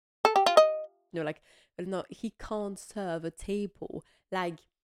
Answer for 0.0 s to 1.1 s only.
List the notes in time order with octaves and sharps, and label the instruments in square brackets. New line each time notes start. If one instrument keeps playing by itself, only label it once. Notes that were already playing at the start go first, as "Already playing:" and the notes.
[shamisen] A4
G4
F4
D#5